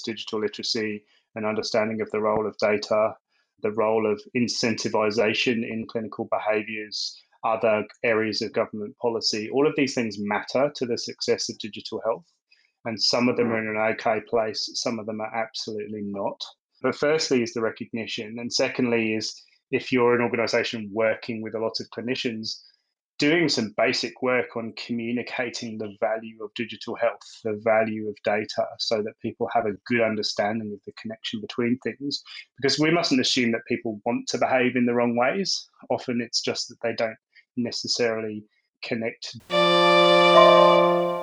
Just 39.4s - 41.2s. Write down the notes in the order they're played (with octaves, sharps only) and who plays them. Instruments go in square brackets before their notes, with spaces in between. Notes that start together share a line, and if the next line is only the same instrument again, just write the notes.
[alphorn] F3 [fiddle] D5
[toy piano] D#5 E5 C6